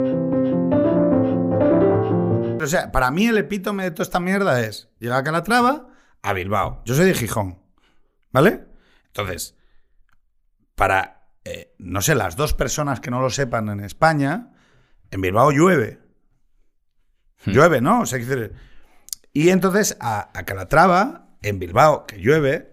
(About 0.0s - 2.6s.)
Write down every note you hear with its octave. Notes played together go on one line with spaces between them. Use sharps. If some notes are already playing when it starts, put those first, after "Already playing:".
Already playing: C3 C4
E3
C3 C4
F3
A#2 D4
E4
F3 D4
A2 C4
F3
A2 C4
D4
F3 E4
G4
A2
F3
A#2